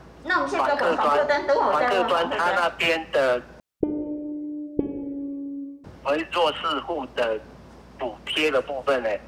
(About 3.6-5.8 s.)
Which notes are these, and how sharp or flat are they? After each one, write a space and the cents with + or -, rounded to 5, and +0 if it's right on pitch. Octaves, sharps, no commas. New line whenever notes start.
D4 +25
C#4 +20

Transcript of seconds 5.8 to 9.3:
为弱势户的补贴的部分呢，